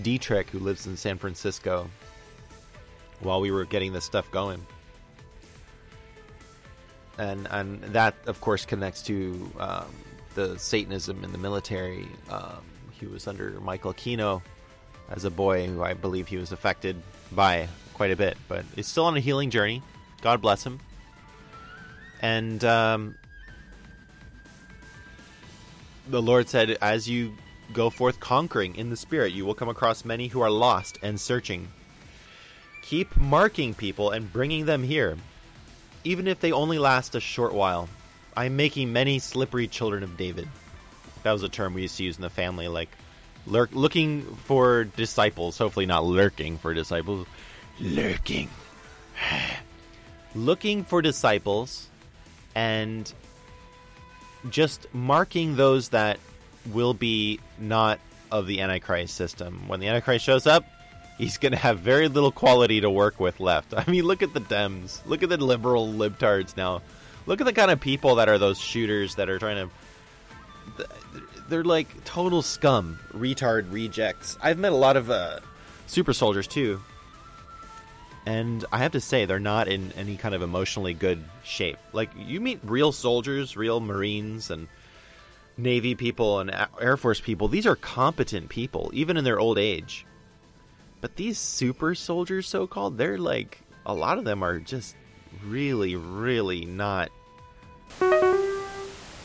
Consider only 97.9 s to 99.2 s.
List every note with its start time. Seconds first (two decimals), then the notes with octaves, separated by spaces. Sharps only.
98.01 F#4
98.12 D#5
98.22 F#4
98.33 G4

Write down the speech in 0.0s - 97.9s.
Dietrich, who lives in San Francisco, while we were getting this stuff going and and that of course connects to um, the Satanism in the military. Um, he was under Michael Aquino as a boy, who I believe he was affected by quite a bit, but is still on a healing journey. God bless him. And um, the Lord said, "As you go forth conquering in the Spirit, you will come across many who are lost and searching." Keep marking people and bringing them here even if they only last a short while. I am making many slippery children of David. That was a term we used to use in the family, like lurk, looking for disciples. Hopefully, not lurking for disciples. Lurking. looking for disciples and just marking those that will be not of the Antichrist system. When the Antichrist shows up, he's going to have very little quality to work with left. I mean, look at the Dems. Look at the liberal libtards now. Look at the kind of people that are those shooters that are trying to. They're like total scum, retard rejects. I've met a lot of uh, super soldiers too. And I have to say, they're not in any kind of emotionally good shape. Like, you meet real soldiers, real Marines, and Navy people and Air Force people. These are competent people, even in their old age but these super soldiers, so called, they're like, a lot of them are just really, really not